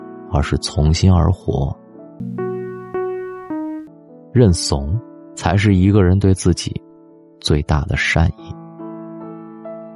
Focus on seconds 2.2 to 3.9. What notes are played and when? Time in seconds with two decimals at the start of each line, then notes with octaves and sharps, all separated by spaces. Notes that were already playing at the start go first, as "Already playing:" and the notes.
Already playing: B2 F#3 A#3
2.38 F#4
2.94 F#4
3.50 D#4